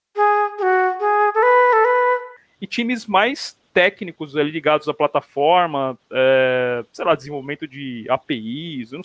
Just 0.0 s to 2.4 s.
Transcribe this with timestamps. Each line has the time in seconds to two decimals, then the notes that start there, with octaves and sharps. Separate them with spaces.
0.16 G#4
0.58 G#4
0.62 F#4
1.00 G#4
1.35 A4
1.42 B4
1.73 A4
1.85 B4